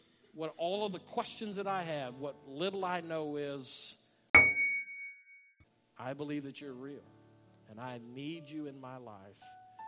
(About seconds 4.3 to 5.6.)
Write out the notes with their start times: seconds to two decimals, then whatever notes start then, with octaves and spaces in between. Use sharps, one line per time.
4.35 C#7